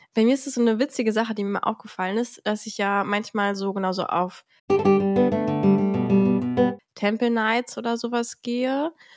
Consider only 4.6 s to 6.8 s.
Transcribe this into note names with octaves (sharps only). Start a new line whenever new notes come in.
D3 G4
A4
G3 G4
G3
D3 B3
D3 A3
D3
G3
G3
B2
G3
B2
B2
G3 B3